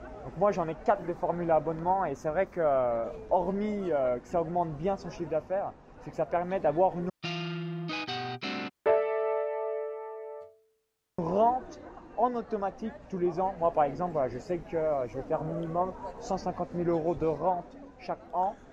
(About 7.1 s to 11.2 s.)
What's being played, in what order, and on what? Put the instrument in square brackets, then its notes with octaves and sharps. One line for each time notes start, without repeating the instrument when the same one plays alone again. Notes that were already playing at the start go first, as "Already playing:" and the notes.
[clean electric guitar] E3 F4 F5
D#4 B4 G#5
B2 G4 F#5
G3 A3 C4 D4 F#4
[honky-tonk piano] A4 D5 E5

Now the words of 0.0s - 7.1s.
donc moi j'en ai quatre des formules à abonnement et c'est vrai que hormis euh, que ça augmente bien son chiffre d'affaires, c'est que ça permet d'avoir une